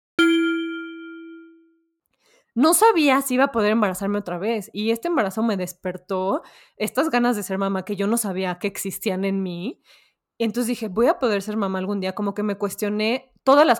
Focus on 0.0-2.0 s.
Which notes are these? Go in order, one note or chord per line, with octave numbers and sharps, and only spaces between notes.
E4 F6 D7 G7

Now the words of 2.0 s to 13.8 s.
No sabía si iba a poder embarazarme otra vez y este embarazo me despertó estas ganas de ser mamá que yo no sabía que existían en mí. entonces dije, voy a poder ser mamá algún día, como que me cuestioné todas las